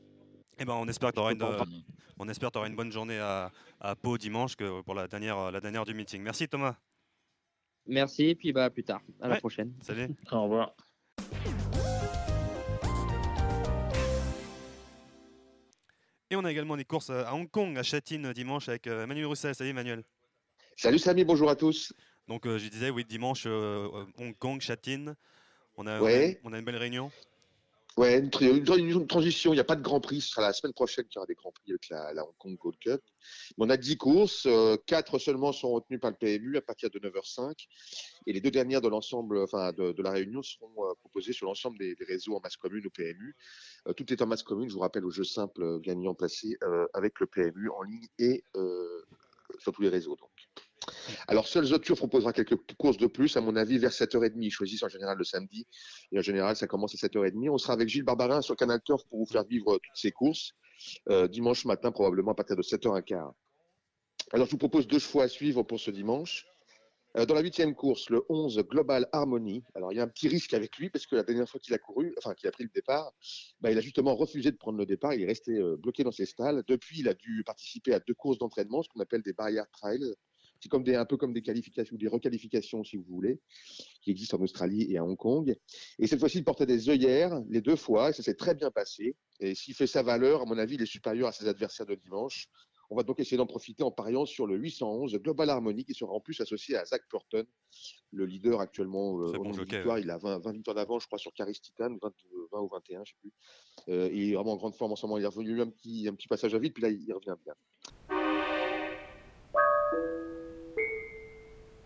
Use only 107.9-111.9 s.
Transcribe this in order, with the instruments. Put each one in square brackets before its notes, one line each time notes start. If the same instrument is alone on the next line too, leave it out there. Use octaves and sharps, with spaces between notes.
[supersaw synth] D#4 F#4 G4 C5 D5 D#5
[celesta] D5 E5 C#6 D#6 G6 G#6
E4 B4
A4 C7 C#7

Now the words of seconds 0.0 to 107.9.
Eh ben, on espère que tu auras, une, on espère que t'auras une bonne journée à, à Pau dimanche que pour la dernière, la dernière du meeting. Merci Thomas. Merci, et puis bah à plus tard, à la prochaine. Salut. Au revoir. Et on a également des courses à Hong Kong, à Châtine, dimanche, avec euh, Emmanuel Roussel. Salut Emmanuel. Salut Samy, bonjour à tous. Donc euh, je disais, oui, dimanche, euh, euh, Hong Kong, Châtine. On a, Ouais. on a, on a une belle réunion. Ouais, une, transition, il n'y a pas de Grand Prix, ce sera la semaine prochaine qu'il y aura des Grands Prix avec la, la Hong Kong Gold Cup. Mais on a 10 courses, euh, 4 seulement sont retenues par le PMU à partir de 9h05 et les deux dernières de l'ensemble, enfin de, de la réunion seront euh, proposées sur l'ensemble des, des réseaux en masse commune au PMU. Euh, tout est en masse commune, je vous rappelle, au jeu simple euh, gagnant placé euh, avec le PMU en ligne et euh, sur tous les réseaux donc. Alors, seul Zotur proposera quelques courses de plus, à mon avis, vers 7h30. Ils choisissent en général le samedi. Et en général, ça commence à 7h30. On sera avec Gilles Barbarin sur Canal Turf pour vous faire vivre toutes ces courses. euh, dimanche matin, probablement à partir de 7h15. Alors, je vous propose deux choix à suivre pour ce dimanche. Euh, dans la huitième course, le 11 Global Harmony. Alors, il y a un petit risque avec lui parce que la dernière fois qu'il a couru, enfin, qu'il a pris le départ, bah, il a justement refusé de prendre le départ. Il est resté euh, bloqué dans ses stalles. Depuis, il a dû participer à deux courses d'entraînement, ce qu'on appelle des barrières trials. C'est comme un peu comme des qualifications ou des requalifications, si vous voulez, qui existent en Australie et à Hong Kong. Et cette fois-ci, il portait des œillères les deux fois, et ça s'est très bien passé. Et s'il fait sa valeur, à mon avis, il est supérieur à ses adversaires de dimanche. On va donc essayer d'en profiter en pariant sur le 811 Global Harmony, qui sera en plus associé à Zach Purton, le leader actuellement euh, bon ouais. Il a 20, 20 victoires d'avance, je crois, sur Caris Titan, 20, 20 ou 21, je sais plus. Euh, il est vraiment en grande forme en ce moment. Il a revenu un petit, un petit passage à vide, puis là, il revient bien.